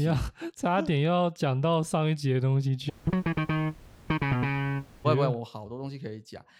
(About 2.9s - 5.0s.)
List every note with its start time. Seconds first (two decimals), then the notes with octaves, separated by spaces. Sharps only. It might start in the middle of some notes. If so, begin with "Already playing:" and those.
3.07 E3
3.13 F#3
3.26 E3
3.37 D#3
3.49 D#3
4.10 D#3
4.22 C#3
4.31 B2
4.42 C#3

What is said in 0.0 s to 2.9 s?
你要差点要讲到上一集的东西去。